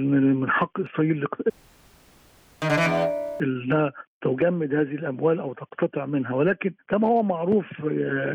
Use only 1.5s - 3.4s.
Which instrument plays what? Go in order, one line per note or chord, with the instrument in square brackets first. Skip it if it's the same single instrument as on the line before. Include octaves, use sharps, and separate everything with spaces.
[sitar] D#3
D3
E3
E2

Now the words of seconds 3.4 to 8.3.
لا تجمد هذه الأموال أو تقتطع منها ولكن كما هو معروف